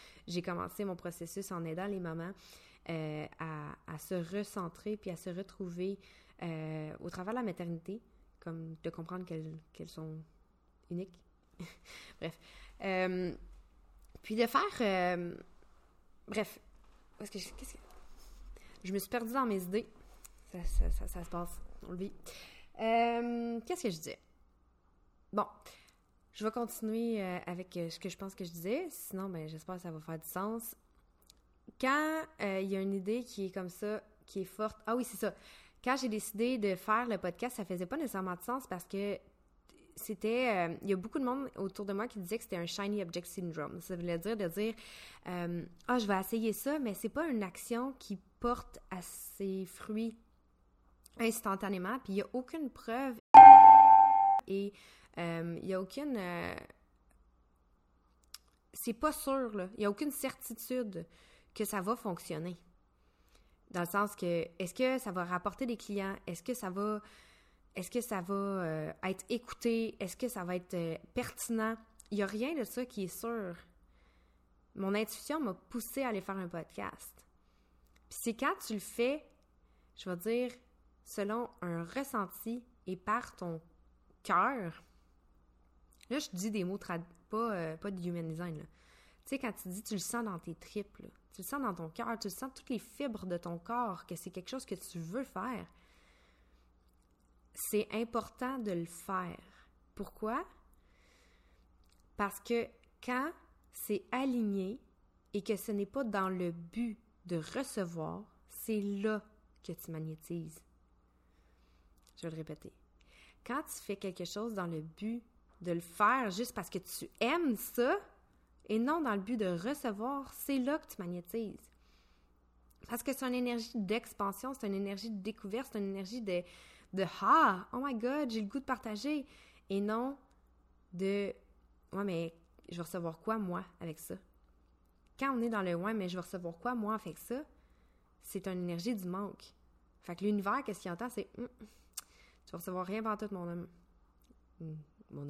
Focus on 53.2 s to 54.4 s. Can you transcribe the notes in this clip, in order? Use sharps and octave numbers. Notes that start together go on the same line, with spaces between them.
G5 A5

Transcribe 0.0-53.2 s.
j'ai commencé mon processus en aidant les mamans euh, à, se recentrer puis à se retrouver euh, au travers de la maternité, comme de comprendre qu'elles sont uniques. Bref. Puis de faire. Euh, bref. Parce que, qu'est-ce que. Je me suis perdue dans mes idées. Ça, ça, ça, se passe. On le vit. Euh, qu'est-ce que je disais? Bon. Je vais continuer euh, avec ce que je pense que je disais. Sinon, ben, j'espère que ça va faire du sens. Quand il y a une idée qui est comme ça, qui est forte. Ah oui, c'est ça. Quand j'ai décidé de faire le podcast, ça faisait pas nécessairement de sens parce que c'était, euh, il y a beaucoup de monde autour de moi qui disait que c'était un shiny object syndrome. Ça voulait dire de dire, euh, ah, je vais essayer ça, mais c'est pas une action qui porte à ses fruits instantanément, puis il n'y a aucune preuve